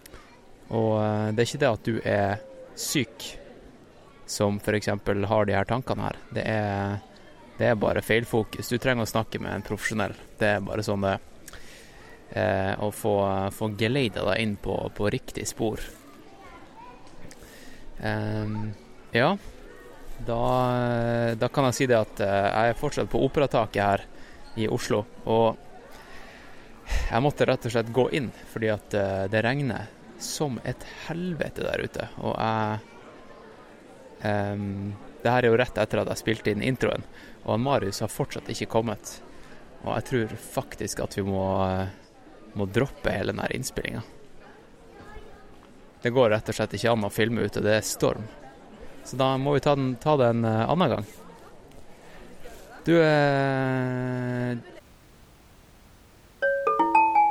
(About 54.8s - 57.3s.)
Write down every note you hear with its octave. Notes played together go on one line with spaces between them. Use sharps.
C#5
A4
E4
A5
G#5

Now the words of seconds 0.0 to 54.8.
Og eh, det er ikke det at du er syk som f.eks. har de her tankene her. Det er, det er bare feilfokus. Du trenger å snakke med en profesjonell. Det er bare sånn det. Eh, å få, få geleida deg inn på, på riktig spor. Eh, ja, da, da, kan jeg si det at eh, jeg er fortsatt på Operataket her i Oslo. Og jeg måtte rett og slett gå inn fordi at eh, det regner som et helvete der ute. Og jeg um, Det her er jo rett etter at jeg spilte inn introen, og Marius har fortsatt ikke kommet. Og jeg tror faktisk at vi må, må droppe hele denne innspillinga. Det går rett og slett ikke an å filme ute, det er storm. Så da må vi ta, den, ta det en annen gang. Du, eh,